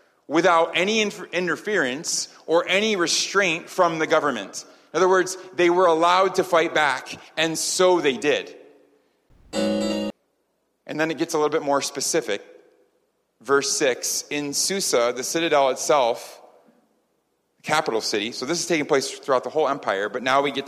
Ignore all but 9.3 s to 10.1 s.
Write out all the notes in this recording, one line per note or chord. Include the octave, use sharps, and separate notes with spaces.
G#2 F#3 B3 E4
E4
D#4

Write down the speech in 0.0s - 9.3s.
without any interference or any restraint from the government. In other words, they were allowed to fight back, and so they did.